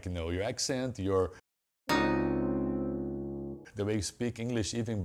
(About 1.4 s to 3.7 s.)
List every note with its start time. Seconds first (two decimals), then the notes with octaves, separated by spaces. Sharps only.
1.89 C#2 C4 D#4 F#4 D5